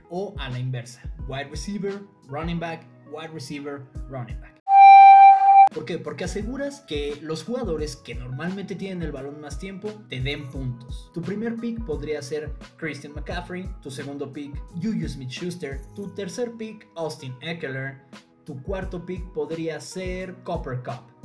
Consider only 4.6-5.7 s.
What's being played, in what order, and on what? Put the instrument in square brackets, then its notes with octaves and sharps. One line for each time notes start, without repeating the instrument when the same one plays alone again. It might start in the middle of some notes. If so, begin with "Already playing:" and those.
[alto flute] G5